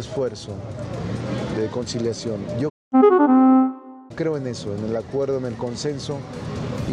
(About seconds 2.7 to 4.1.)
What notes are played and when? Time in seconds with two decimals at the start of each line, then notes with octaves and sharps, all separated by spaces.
2.94 C4
3.02 G#4
3.11 F#4
3.19 D4
3.27 C4